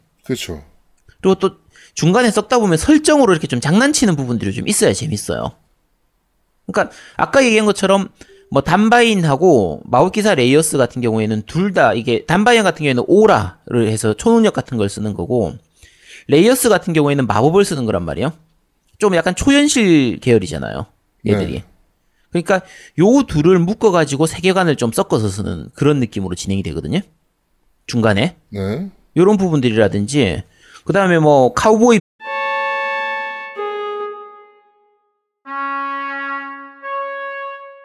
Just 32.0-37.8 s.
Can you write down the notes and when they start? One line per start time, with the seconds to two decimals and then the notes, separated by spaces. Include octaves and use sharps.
32.23 C#5 A5
33.56 G#4
35.46 C#4
36.83 C#5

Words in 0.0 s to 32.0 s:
그렇죠. 그리고 또 중간에 섞다 보면 설정으로 이렇게 좀 장난치는 부분들이 좀 있어야 재밌어요. 그러니까 아까 얘기한 것처럼 뭐 단바인하고 마법기사 레이어스 같은 경우에는 둘다 이게 단바인 같은 경우에는 오라를 해서 초능력 같은 걸 쓰는 거고 레이어스 같은 경우에는 마법을 쓰는 거란 말이에요. 좀 약간 초현실 계열이잖아요. 얘들이. 네. 그러니까 요 둘을 묶어 가지고 세계관을 좀 섞어서 쓰는 그런 느낌으로 진행이 되거든요. 중간에. 네. 요런 부분들이라든지 그다음에 뭐 카우보이